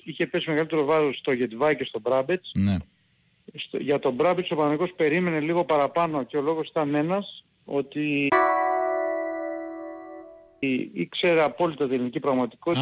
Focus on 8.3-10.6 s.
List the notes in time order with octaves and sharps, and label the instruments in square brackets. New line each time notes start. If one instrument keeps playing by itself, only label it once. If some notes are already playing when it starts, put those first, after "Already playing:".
[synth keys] E4 F#4 D5 B6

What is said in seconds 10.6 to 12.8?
ήξερε απόλυτα την ελληνική πραγματικότητα.